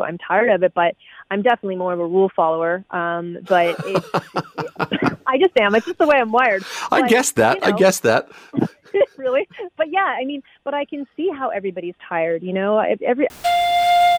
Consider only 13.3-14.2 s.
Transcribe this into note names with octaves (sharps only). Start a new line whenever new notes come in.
F5